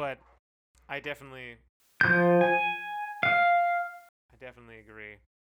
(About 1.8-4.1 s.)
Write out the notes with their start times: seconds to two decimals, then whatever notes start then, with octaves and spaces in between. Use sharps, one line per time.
2.01 F3 G6
2.41 G#5
3.23 F5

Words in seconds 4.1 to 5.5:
I definitely agree.